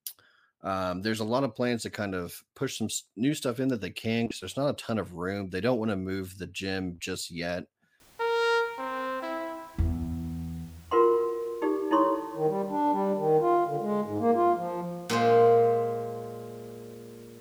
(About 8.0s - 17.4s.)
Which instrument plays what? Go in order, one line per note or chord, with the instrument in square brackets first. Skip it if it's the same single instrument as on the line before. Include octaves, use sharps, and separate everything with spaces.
[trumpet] A#4
C4
E4
[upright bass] E2
[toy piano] F4 F#4 A#4 B4 F#5 C6
D#4 G4 G#4 D5
D#4 E4 A4 C#5 C6 C#6
[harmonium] D#3
G3
D4
G3
D#3
F4
D3
G#3
G#2
A#3
F4
F3
[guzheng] A#2 G#3 C5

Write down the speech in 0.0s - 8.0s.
um, there's a lot of plans to kind of push some new stuff in that they can because there's not a ton of room. They don't want to move the gym just yet